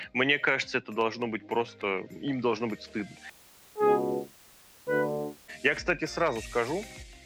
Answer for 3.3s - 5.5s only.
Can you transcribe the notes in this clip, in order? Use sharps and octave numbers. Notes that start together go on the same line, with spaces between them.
C#2 B2 G#4
D2 D3 B4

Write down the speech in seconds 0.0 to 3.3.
мне кажется, это должно быть просто... Им должно быть стыдно.